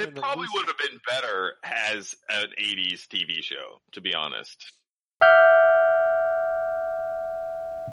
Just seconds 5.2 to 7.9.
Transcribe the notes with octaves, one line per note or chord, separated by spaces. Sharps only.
E5 F#5 D6 F6 G6